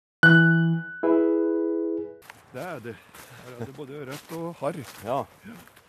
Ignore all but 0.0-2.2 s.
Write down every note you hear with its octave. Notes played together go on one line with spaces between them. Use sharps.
E3 F#6
E4 G#4 B4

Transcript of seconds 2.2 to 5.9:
Det er det. Her er det både ørret og harr. Ja.